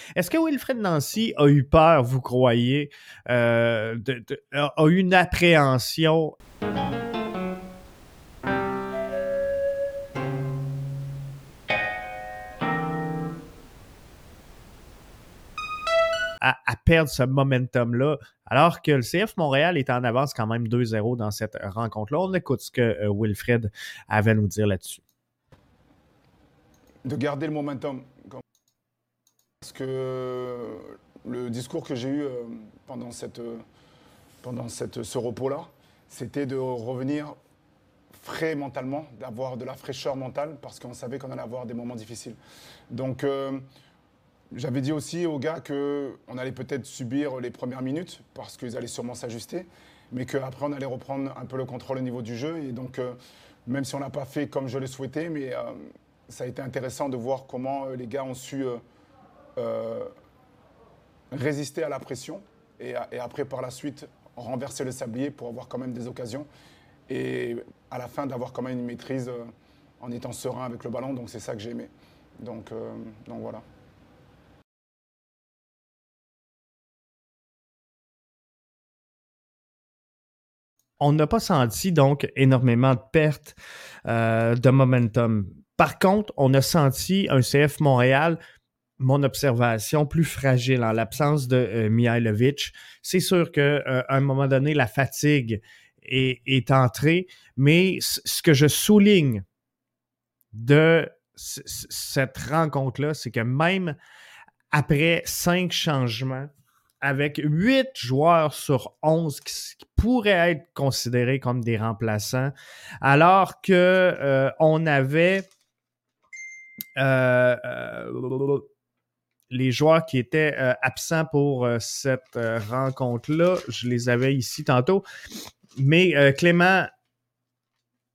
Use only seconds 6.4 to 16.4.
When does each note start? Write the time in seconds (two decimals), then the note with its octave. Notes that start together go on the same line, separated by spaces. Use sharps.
6.62 G#2 G#3 A#3 D#4
6.74 B1 C#4 G5 G#5
6.92 A#3
7.14 A3 F4 A5
7.34 F#3
8.43 C3 G3
8.92 E5
9.10 C#5
10.15 C#3 C4 C#4 G4 C5
11.70 C5 D#5 F#5 G#5
12.61 D3 E3 C4 A#4
15.58 D#6
15.87 E5
16.13 F#6